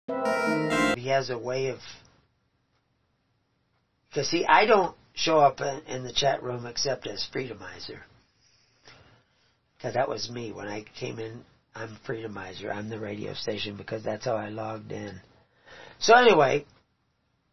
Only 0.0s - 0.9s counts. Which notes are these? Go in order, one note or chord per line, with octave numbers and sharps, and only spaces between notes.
C4 B4 E5
A3 A#4 E5
D#3 A3
A#1 C5 E5 F5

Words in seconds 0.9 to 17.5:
he has a way of, because see, I don't show up in the chat room except as Freedomizer. Because that was me when I came in. I'm Freedomizer. I'm the radio station because that's how I logged in. So anyway,